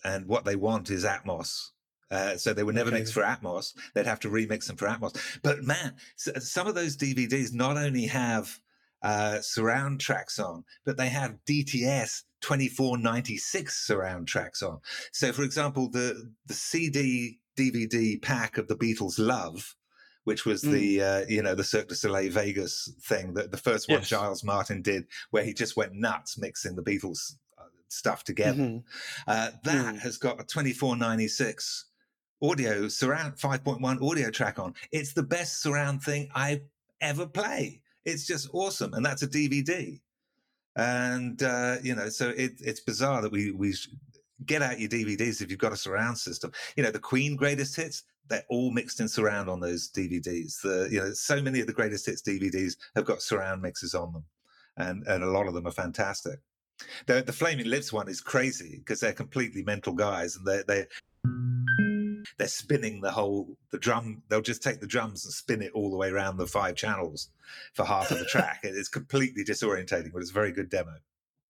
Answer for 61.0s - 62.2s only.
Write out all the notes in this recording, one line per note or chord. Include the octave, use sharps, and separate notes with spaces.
B2
G6
G#3